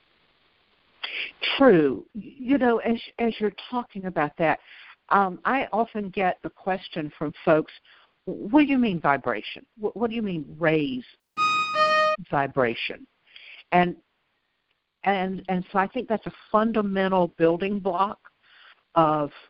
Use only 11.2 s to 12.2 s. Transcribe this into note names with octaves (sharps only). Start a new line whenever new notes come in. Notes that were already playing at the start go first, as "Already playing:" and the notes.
D#6
D#5